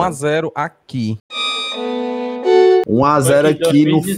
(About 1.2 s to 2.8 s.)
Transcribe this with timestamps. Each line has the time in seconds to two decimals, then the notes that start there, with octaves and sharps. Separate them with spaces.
1.33 D6 D#6
1.75 A3 B3
2.45 F#4 A4 F#5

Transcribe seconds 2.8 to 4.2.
1x0 Foi em aqui no 2019.